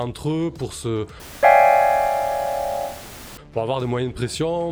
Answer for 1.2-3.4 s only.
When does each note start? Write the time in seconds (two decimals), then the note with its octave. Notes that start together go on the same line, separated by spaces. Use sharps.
1.43 C#5 D5 E5 F5 G5 G#5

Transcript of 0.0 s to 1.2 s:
entre eux, pour, se,